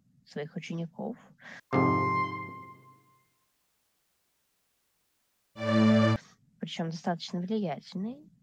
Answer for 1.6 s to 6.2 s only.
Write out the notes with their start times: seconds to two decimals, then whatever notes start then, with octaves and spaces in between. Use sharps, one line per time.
1.73 F2 G#2 C3 C6
5.55 A2 D5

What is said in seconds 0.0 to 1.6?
своих учеников,